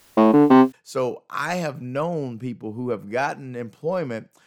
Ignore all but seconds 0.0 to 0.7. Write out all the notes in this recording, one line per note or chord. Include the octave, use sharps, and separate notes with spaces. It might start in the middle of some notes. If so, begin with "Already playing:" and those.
A2
D3
C3